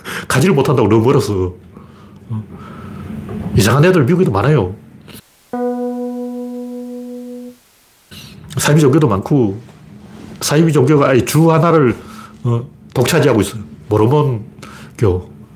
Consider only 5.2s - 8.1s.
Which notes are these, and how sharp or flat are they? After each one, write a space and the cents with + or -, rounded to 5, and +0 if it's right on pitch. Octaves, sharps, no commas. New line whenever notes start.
B3 -20 B4 +0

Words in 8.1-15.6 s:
사이비 종교도 많고, 사이비 종교가 아예 주 하나를 어, 독차지하고 있어요. 모르몬교,